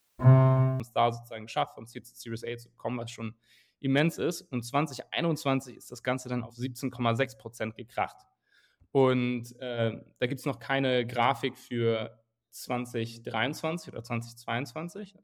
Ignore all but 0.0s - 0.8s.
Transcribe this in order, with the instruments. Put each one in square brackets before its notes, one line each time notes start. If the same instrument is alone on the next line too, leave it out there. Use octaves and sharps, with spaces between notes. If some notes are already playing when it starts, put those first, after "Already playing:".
[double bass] C3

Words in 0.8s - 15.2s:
es da sozusagen geschafft, von Seed zu Series A zu kommen, was schon immens ist. Und 2021 ist das Ganze dann auf 17,6 Prozent gekracht. Und äh, da gibt es noch keine Grafik für 2023 oder 2022.